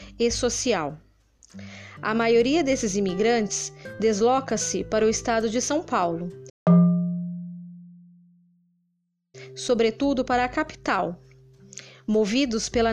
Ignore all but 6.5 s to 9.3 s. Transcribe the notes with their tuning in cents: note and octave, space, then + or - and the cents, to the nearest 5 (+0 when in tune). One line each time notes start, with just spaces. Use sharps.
F3 +5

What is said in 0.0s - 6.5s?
e social. A maioria desses imigrantes desloca-se para o estado de São Paulo,